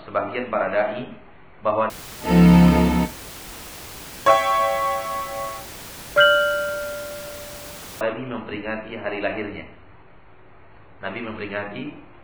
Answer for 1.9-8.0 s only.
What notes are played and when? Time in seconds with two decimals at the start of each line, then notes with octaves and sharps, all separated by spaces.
2.23 C#2 F3 B3 D#4 A4
4.26 C#5 E5 G5
6.16 D5 F6 G6 F#7